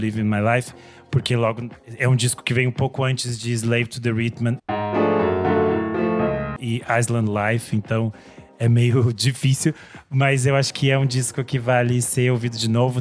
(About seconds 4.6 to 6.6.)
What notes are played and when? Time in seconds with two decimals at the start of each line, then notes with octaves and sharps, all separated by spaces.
4.69 G#2
4.93 F3 A3 D4 G#4
5.19 F#2
5.44 D3 F#3 A3 F4
5.68 A2
5.94 F3 A3
6.19 C#2